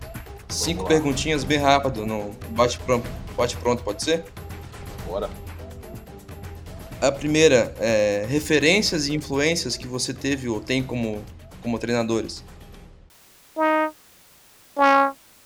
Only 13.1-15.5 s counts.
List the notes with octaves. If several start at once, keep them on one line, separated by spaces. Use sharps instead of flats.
D#4
C#4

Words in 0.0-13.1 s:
Cinco perguntinhas bem rápido, no bate pronto, bate pronto, pode ser? Bora. A primeira é referências e influências que você teve ou tem como como treinadores.